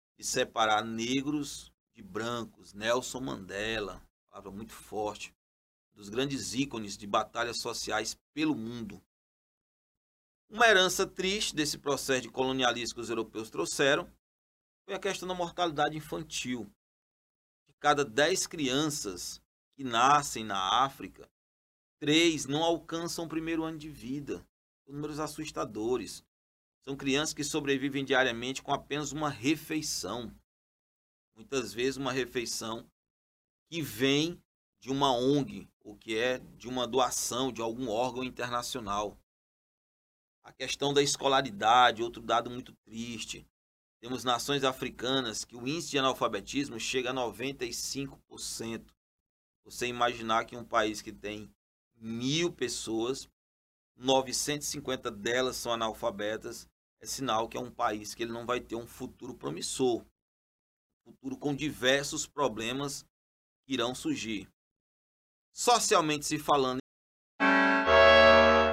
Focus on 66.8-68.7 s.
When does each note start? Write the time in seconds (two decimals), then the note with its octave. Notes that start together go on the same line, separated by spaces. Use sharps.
67.40 G3 A3 C#4
67.87 D#2 C#5 E5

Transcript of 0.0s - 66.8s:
de separar negros de brancos. Nelson Mandela, palavra muito forte, dos grandes ícones de batalhas sociais pelo mundo. Uma herança triste desse processo de colonialismo que os europeus trouxeram foi a questão da mortalidade infantil. De cada 10 crianças que nascem na África, três não alcançam o primeiro ano de vida. São números assustadores. São crianças que sobrevivem diariamente com apenas uma refeição. Muitas vezes uma refeição que vem de uma ONG, ou que é de uma doação de algum órgão internacional. A questão da escolaridade, outro dado muito triste. Temos nações africanas que o índice de analfabetismo chega a 95%. Você imaginar que um país que tem mil pessoas, 950 delas são analfabetas, é sinal que é um país que ele não vai ter um futuro promissor. Futuro com diversos problemas que irão surgir. Socialmente se falando